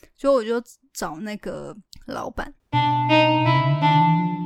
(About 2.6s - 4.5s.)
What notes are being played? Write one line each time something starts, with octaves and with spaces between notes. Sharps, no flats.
B2 D4
D#4
C3 E4
C#3
D3
D#3 D4
E3
F3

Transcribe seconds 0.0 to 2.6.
所以我就找那个老板。